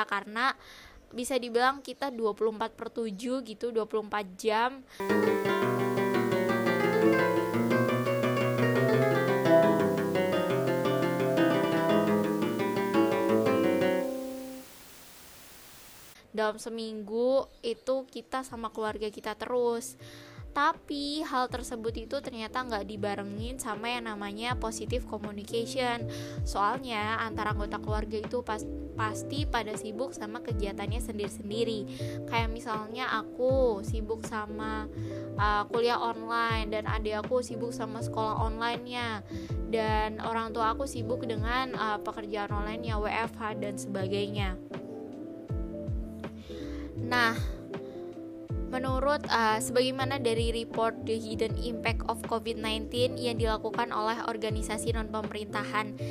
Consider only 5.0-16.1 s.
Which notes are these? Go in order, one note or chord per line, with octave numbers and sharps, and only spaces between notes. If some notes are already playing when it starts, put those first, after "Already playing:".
Already playing: G3
G#2 A#4
G3 A4
G3 F4
B2
G3
G3
A#2 F#4
F#3 F#4
A#2 G4
F3 G4
F3 G#4
A4
A2 C#5
C5
F3 B4
F3
A#2
B2 C5
B2 D5
B2 C#5
B2 D5
B2 C#5
B2 A#4
C3 A#4
C3 A4
G#4
F3 G4
G3 F#4
E3 E4
G#2 E4
G2
G2
F#3
F3 D#4
C3
F3
C3 D4
F3
C3
E3 D#4
G3 D4
D4
E3 E4
G#2 D#4
G#2
G#2
A#2 D4
G3
G3
A2 C#4
G3
A2
G2 C4
F#3
F#3